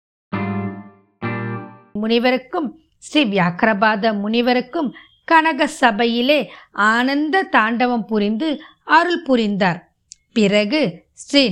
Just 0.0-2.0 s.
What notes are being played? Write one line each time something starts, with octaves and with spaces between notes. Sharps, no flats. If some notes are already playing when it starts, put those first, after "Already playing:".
G#2 G3 D4 F4
A#2 G3 D4